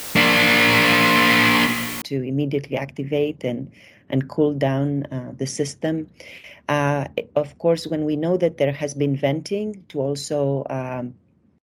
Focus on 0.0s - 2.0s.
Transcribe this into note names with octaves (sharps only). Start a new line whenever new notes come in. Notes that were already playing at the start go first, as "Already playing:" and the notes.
A#3 D4